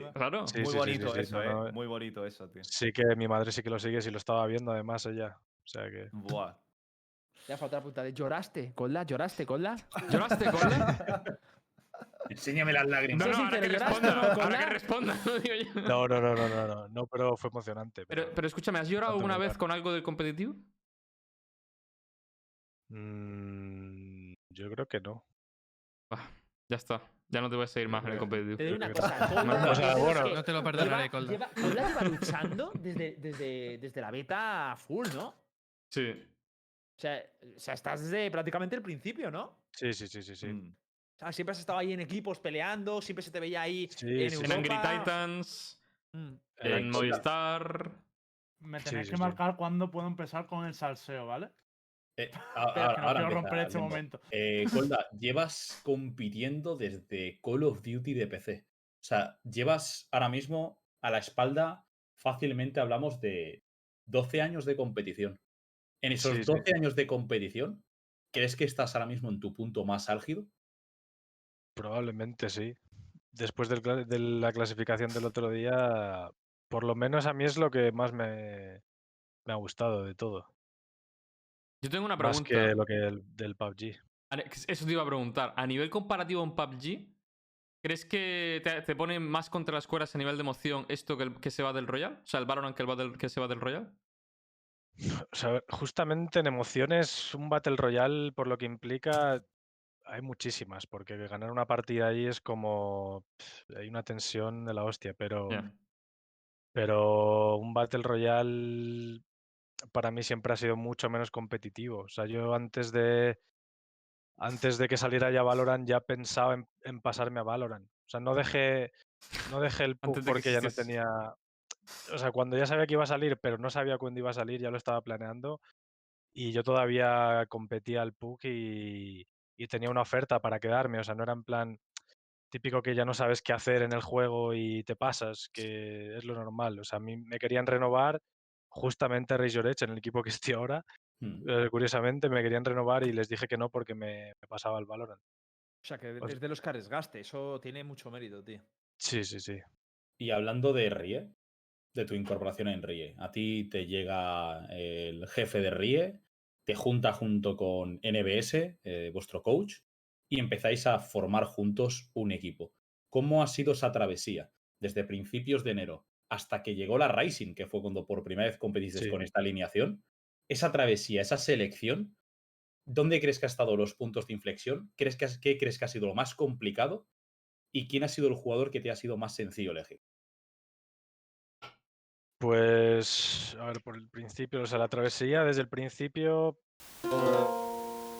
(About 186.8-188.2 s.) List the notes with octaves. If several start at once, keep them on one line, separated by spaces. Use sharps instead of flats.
F4
C3
B3
B2
A#3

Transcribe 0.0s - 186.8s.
Claro. Muy bonito eso, eh. Muy bonito eso, tío. Sí que mi madre sí que lo sigue, si lo estaba viendo además ella. O sea que. Buah. Ya falta de ¿lloraste? ¿Colda? ¿Lloraste, Colda? ¿Lloraste, Colda? Enséñame las No, lágrimas. no, Sé ahora que sincero, ¿lloraste responda. no, Ahora que responda. no. No, no, no, no, no, no, no, pero fue emocionante. Pero, Pero, pero escúchame, ¿has llorado alguna vez con algo del competitivo? Mm, yo creo que no. Ah, ya está. Ya no te voy a seguir más en el competitivo. Te doy una Creo que cosa. no. Colda O sea, bueno, No te lo perdonaré, lleva- Colda. lleva- Colda lleva luchando desde, desde, desde la beta full, ¿no? Sí. Sea, o sea, estás desde prácticamente el principio, ¿no? Sí, sí, sí, sí, sí. Mm. O sea, siempre has estado ahí en equipos peleando, siempre se te veía ahí Sí, en sí, En sí. Angry Europa. Titans, Mm. Eh, en Movistar. Me tenéis sí, que sí. marcar cuándo puedo empezar con el salseo, ¿vale? Eh, a- Espera, a- que no ahora quiero romper este Lembo. momento. Eh, Colda, llevas compitiendo desde Call of Duty de PC. O sea, llevas ahora mismo a la espalda, fácilmente hablamos de 12 años de competición. En esos Sí, sí. 12 años de competición, ¿crees que estás ahora mismo en tu punto más álgido? Probablemente sí. Después del de la clasificación del otro día, por lo menos a mí es lo que más me, me ha gustado de todo. Yo tengo una Más pregunta. que lo que el, del PUBG. Eso te iba a preguntar. A nivel comparativo en PUBG, ¿crees que te, te pone más contra las cuerdas a nivel de emoción esto que, el- que se va del Royal? O sea, el Valorant que, el que se va del Royal. O sea, justamente en emociones, un Battle Royale, por lo que implica, hay muchísimas, porque ganar una partida ahí es como. pf, Hay una tensión de la hostia, pero. Ya. Pero un Battle Royale para mí siempre ha sido mucho menos competitivo. O sea, yo antes de. Antes de que saliera ya Valorant ya pensaba en, en pasarme a Valorant. O sea, no dejé. No dejé el PUC Antes de que porque ya no existiese. tenía. O sea, cuando ya sabía que iba a salir, pero no sabía cuándo iba a salir, ya lo estaba planeando. Y yo todavía competía al PUC y, y tenía una oferta para quedarme. O sea, no era en plan. típico que ya no sabes qué hacer en el juego y te pasas, que es lo normal. O sea, a mí me querían renovar justamente a Razor Edge en el equipo que estoy ahora. Hmm. Eh, curiosamente me querían renovar y les dije que no porque me, me pasaba el Valorant. O sea, que Pues- es de los que arriesgaste. Eso tiene mucho mérito, tío. Sí, sí, sí. Y hablando de RIE, de tu incorporación en RIE, a ti te llega el jefe de RIE, te junta junto con NBS, eh, vuestro coach, y empezáis a formar juntos un equipo. ¿Cómo ha sido esa travesía desde principios de enero hasta que llegó la Rising, que fue cuando por primera vez competiste Sí. con esta alineación? Esa travesía, esa selección, ¿dónde crees que ha estado los puntos de inflexión? ¿Crees que, has- ¿Qué crees que ha sido lo más complicado? ¿Y quién ha sido el jugador que te ha sido más sencillo elegir? Pues, a ver, por el principio, o sea, la travesía desde el principio,